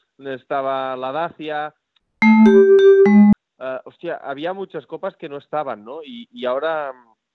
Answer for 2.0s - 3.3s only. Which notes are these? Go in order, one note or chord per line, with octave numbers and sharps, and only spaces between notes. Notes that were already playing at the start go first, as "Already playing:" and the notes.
A3
G4
G4
G#3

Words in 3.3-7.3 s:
Uh, hostia, había muchas copas que no estaban, ¿no? Y, y ahora,